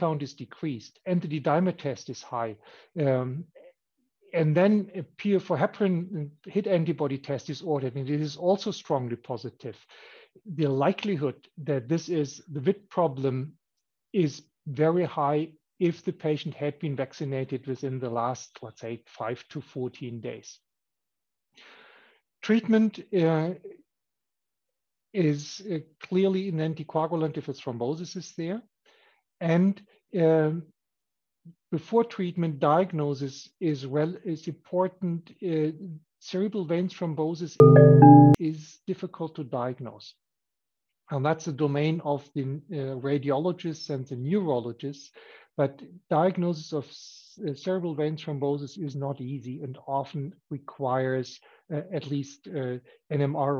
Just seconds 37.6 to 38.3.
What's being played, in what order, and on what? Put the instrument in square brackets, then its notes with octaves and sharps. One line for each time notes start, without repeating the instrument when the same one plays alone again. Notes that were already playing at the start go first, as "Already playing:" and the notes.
Already playing: [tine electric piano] C3 D#3 [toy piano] A4
[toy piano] D5
D4